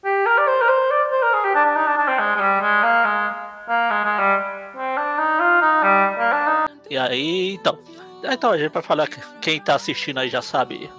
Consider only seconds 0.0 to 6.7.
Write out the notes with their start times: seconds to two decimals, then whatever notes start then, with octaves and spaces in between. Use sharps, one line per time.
0.04 G4
0.26 A#4
0.38 D5
0.47 C5
0.61 A#4
0.69 C5
0.90 D5
1.12 C5
1.23 A#4
1.34 G#4
1.44 G4
1.55 D4
1.65 D4
1.75 D#4
1.87 D4
1.97 D4
2.08 C4
2.19 G#3
2.36 G#3
2.40 G3
2.61 G#3
2.83 A#3
3.04 G#3
3.69 A#3
3.90 G#3
4.04 G#3
4.19 G3
4.76 C4
4.97 D4
5.18 D#4
5.40 F4
5.61 D#4
5.83 G3
6.18 A#3
6.32 D4
6.47 D#4